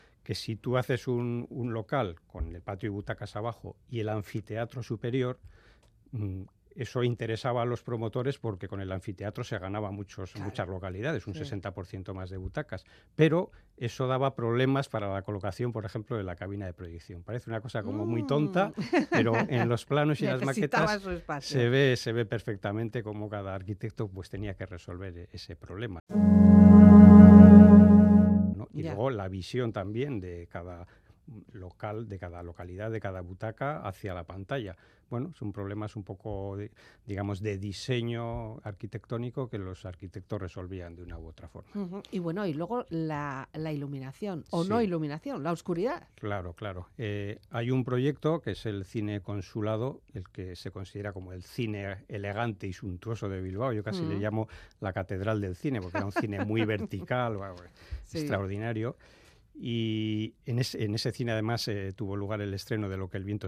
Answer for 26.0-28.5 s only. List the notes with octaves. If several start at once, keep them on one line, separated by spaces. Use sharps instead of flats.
F#2 G#3